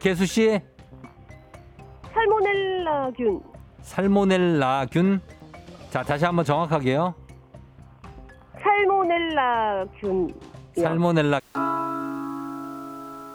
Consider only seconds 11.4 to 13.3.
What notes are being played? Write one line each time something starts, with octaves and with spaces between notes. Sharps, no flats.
C#3 E4